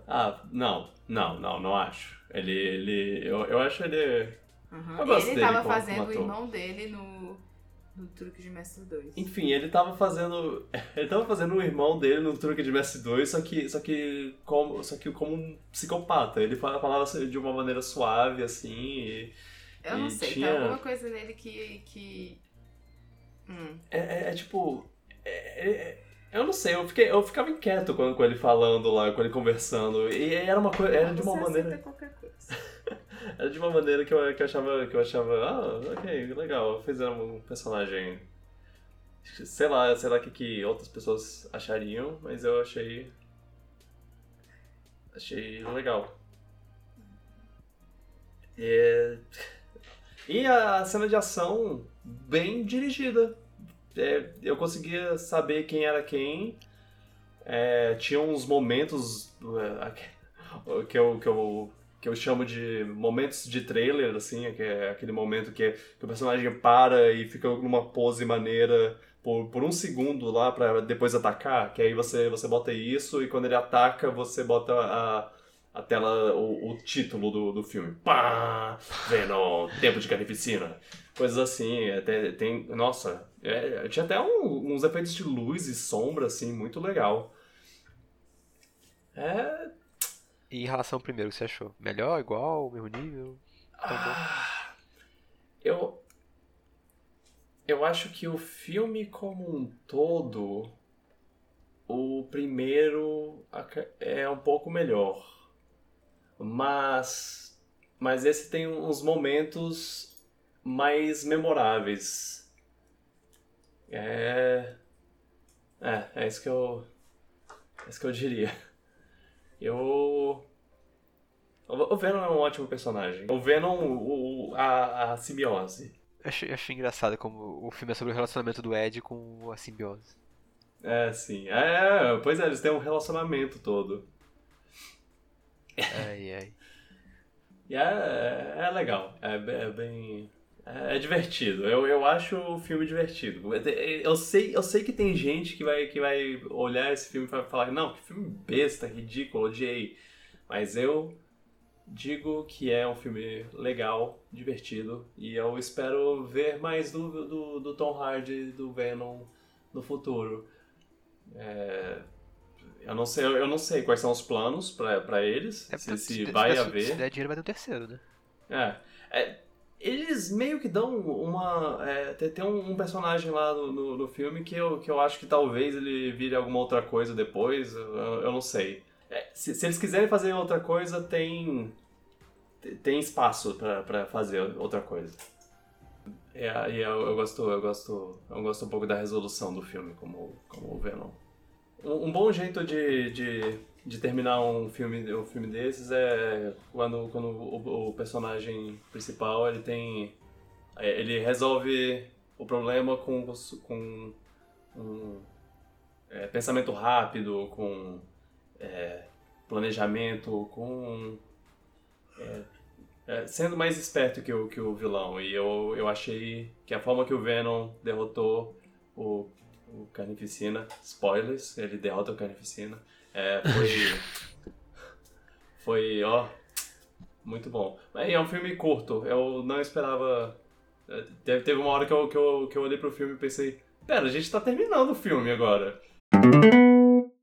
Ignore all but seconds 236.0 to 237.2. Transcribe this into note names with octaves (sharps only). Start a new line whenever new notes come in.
G2
B2
D3
A3
B3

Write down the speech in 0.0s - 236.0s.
Ah, não, não, não, não acho. Ele, ele, eu, eu acho ele... Uhum. Eu Ele tava fazendo o irmão dele no, no truque de mestre 2. Enfim, ele tava fazendo. Ele tava fazendo o irmão dele no truque de Mestre 2, só que. Só que como, só que como um psicopata. Ele fala- falava de uma maneira suave, assim. E, Eu não sei, tinha- tem alguma coisa nele que. que... Hum. é, é- é tipo. é- é- eu não sei, eu, fiquei, eu ficava inquieto com, com ele falando lá, com ele conversando. E era uma coisa. Era de uma maneira. qualquer coisa. Era de uma maneira que eu, que eu achava. Que eu achava. Ah, ok, legal. Fizeram um personagem. Sei lá, sei lá o que, que outras pessoas achariam, mas eu achei. Achei legal. É, E a cena de ação bem dirigida. É, eu conseguia saber quem era quem. É, tinha uns momentos é, que eu, que, eu, que eu chamo de momentos de trailer, assim, que é aquele momento que, que o personagem para e fica numa pose maneira por, por um segundo lá pra depois atacar, que aí você, você bota isso e quando ele ataca você bota a, a tela, o, o título do, do filme. Pá! Venom, Tempo de Carnificina. Coisas assim, até tem. Nossa, é, tinha até um- uns efeitos de luz e sombra, assim, muito legal. É. E em relação ao primeiro, você achou? Melhor, igual, mesmo nível? Ah, eu. Eu acho que o filme como um todo. O primeiro é um pouco melhor. Mas. Mas esse tem uns momentos mais memoráveis. É. É, é isso que eu. É isso que eu diria. Eu. O Venom é um ótimo personagem. O Venom, o, o- a, a simbiose. Eu achei, eu achei engraçado como o filme é sobre o relacionamento do Ed com a simbiose. É, sim. É, pois é, eles têm um relacionamento todo. Ai, ai. E é, é legal. É, é bem. É, é divertido. Eu, eu acho o filme divertido. Eu sei, eu sei que tem gente que vai, que vai olhar esse filme e vai falar: não, que filme besta, ridículo, odiei. Mas eu digo que é um filme legal, divertido. E eu espero ver mais do, do, do Tom Hardy, do Venom no futuro. É, eu não sei, eu não sei quais são os planos pra pra eles, É se, se der- vai der- haver. Se der dinheiro, vai ter um terceiro, né? É. é eles meio que dão uma. É, tem, tem um, um, personagem lá no, no, no, filme que eu, que eu acho que talvez ele vire alguma outra coisa depois, eu, eu não sei. É, se, se, eles quiserem fazer outra coisa, tem. Tem espaço para fazer outra coisa. É, e eu, eu, gosto, eu gosto. Eu gosto um pouco da resolução do filme como, como o Venom. Um, um bom jeito de, de de terminar um filme, um filme desses é quando, quando o, o personagem principal ele tem. É, ele resolve o problema com, com um é, pensamento rápido, com é, planejamento, com. É, é, sendo mais esperto que o, que o vilão. E eu, eu achei que a forma que o Venom derrotou o, o Carnificina, spoilers, ele derrota o Carnificina é, foi. foi, ó. Muito bom. Mas é um filme curto. Eu não esperava. É, teve, teve uma hora que eu, que, eu, que eu olhei pro filme e pensei: Pera, a gente tá terminando o filme agora.